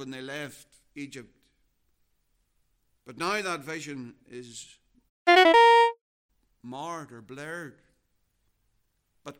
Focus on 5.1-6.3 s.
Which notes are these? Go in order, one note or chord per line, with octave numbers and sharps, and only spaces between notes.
F4
F#4
E4
A#4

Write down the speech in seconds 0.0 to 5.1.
when they left Egypt. But now that vision is